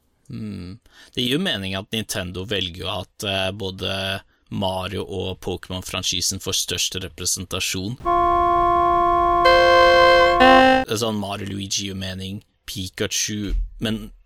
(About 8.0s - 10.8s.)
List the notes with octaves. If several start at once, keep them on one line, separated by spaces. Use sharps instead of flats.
F4 C#6
C5
C4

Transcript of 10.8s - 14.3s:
Sånn Mario Luigi mening, Pikachu Men